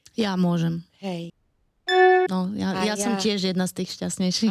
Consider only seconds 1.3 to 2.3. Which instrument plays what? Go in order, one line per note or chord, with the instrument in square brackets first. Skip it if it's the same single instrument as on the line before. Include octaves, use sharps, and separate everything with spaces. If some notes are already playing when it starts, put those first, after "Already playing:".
[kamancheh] F#4 [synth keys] A6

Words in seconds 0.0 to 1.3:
Ja môžem. Hej.